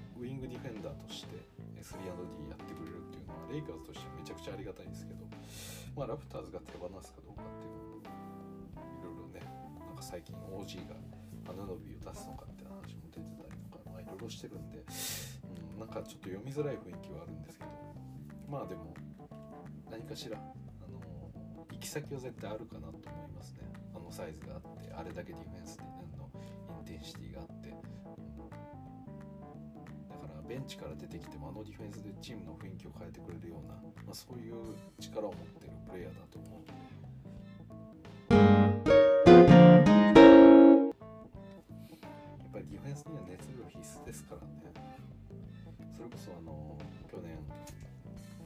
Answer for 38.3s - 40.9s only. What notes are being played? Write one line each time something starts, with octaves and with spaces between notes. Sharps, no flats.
G2 G#3 A#3
D#4 A#4 C#5
F3 B3 C4 F4 G#4 B4
D3 F3 A#3
G#3 D#4
C#4 E4 A#4 C5 C#5